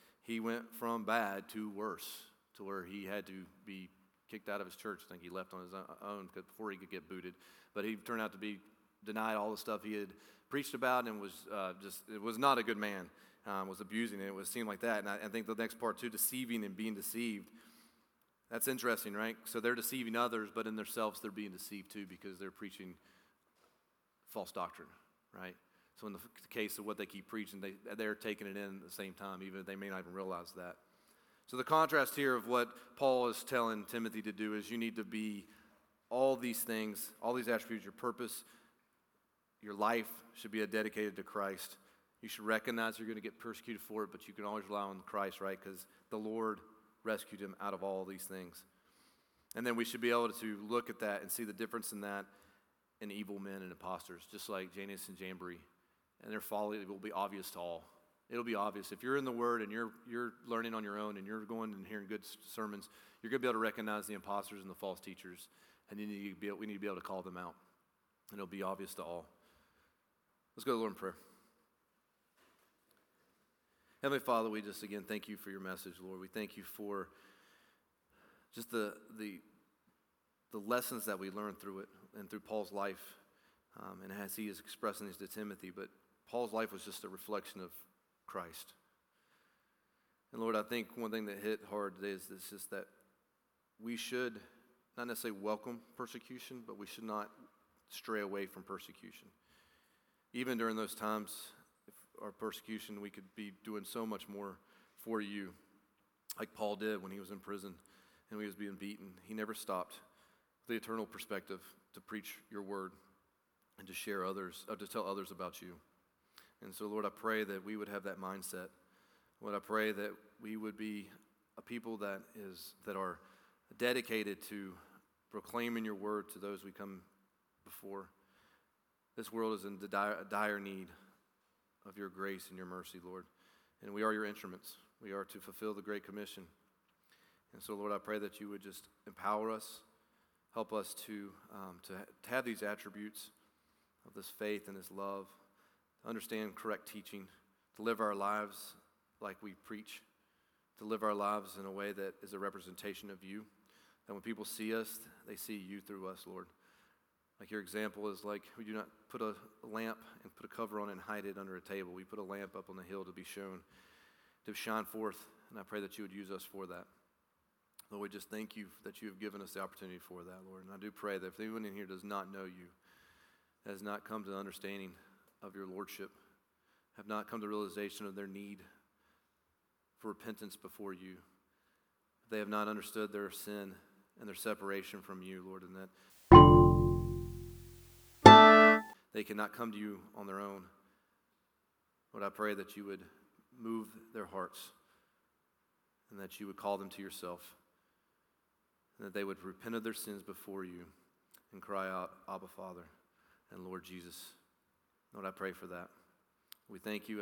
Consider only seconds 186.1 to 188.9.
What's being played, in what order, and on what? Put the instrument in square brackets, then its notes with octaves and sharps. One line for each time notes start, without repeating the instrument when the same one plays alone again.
[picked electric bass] F1 D3 [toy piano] F4 G5 C6
[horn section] A3 D4 E5 [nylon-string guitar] A5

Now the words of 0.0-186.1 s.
He went from bad to worse, to where he had to be kicked out of his church. I think he left on his own before he could get booted. But he turned out to be denied all the stuff he had preached about and was uh, just, it was not a good man, um, was abusing it. It was seemed like that. And I, I think the next part too, deceiving and being deceived. That's interesting, right? So they're deceiving others, but in themselves they're being deceived too because they're preaching false doctrine, right? So in the case of what they keep preaching, they, they're taking it in at the same time, even if they may not even realize that. So the contrast here of what Paul is telling Timothy to do is you need to be all these things, all these attributes, your purpose, your life should be dedicated to Christ. You should recognize you're going to get persecuted for it, but you can always rely on Christ, right? Because the Lord rescued him out of all these things. And then we should be able to look at that and see the difference in that in evil men and imposters, just like Jannes and Jambres. And their folly will be obvious to all. It'll be obvious. If you're in the Word and you're, you're learning on your own and you're going and hearing good sermons, you're going to be able to recognize the imposters and the false teachers. And you need to be, we need to be able to call them out. And it'll be obvious to all. Let's go to the Lord in prayer. Heavenly Father, we just again thank you for your message, Lord. We thank you for just the, the, the lessons that we learned through it and through Paul's life um, and as he is expressing these to Timothy. But Paul's life was just a reflection of Christ. And Lord, I think one thing that hit hard today is this is that we should not necessarily welcome persecution, but we should not stray away from persecution. Even during those times, our persecution, we could be doing so much more for you, like Paul did when he was in prison and he was being beaten. He never stopped the eternal perspective to preach your word and to share others, uh, to tell others about you. And so, Lord, I pray that we would have that mindset. Lord, I pray that we would be a people that is that are dedicated to proclaiming your word to those we come before. This world is in dire, dire need of your grace and your mercy, Lord. And we are your instruments. We are to fulfill the Great Commission. And so, Lord, I pray that you would just empower us, help us to, um, to, to have these attributes of this faith and this love, to understand correct teaching, to live our lives like we preach, to live our lives in a way that is a representation of you. That when people see us, they see you through us, Lord. Like your example is like we do not put a lamp and put a cover on and hide it under a table. We put a lamp up on the hill to be shown, to shine forth. And I pray that you would use us for that. Lord, we just thank you that you have given us the opportunity for that, Lord. And I do pray that if anyone in here does not know you, has not come to the understanding of your lordship, have not come to realization of their need for repentance before you, they have not understood their sin and their separation from you, Lord, and that